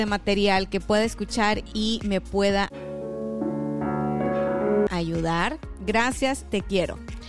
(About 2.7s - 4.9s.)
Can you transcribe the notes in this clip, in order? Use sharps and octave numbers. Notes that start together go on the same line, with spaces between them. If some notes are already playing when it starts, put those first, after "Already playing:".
Already playing: D2 C#4 C#5
A3
D3
D2
B3 C#4 C#5
B3 B4
G#3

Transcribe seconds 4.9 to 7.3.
ayudar. Gracias, te quiero.